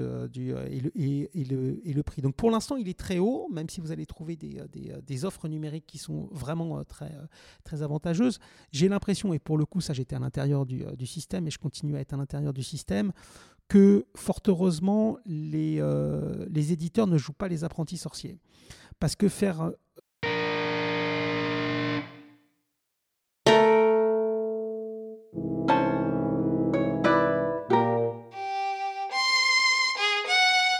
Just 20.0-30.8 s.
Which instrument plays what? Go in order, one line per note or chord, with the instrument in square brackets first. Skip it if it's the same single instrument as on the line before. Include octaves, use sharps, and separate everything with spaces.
[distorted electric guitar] D4 A#4
[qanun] A3 A#4
[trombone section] C2 G#2 E3
[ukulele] C#4 C5 A5
C#5
E4 B4 D5
[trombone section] A#2 [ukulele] G4 A#4
[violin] G4
C6
G#4
F#5